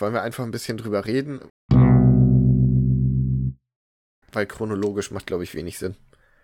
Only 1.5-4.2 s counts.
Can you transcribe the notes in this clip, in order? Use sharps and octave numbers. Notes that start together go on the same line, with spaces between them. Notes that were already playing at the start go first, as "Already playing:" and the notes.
C2 B2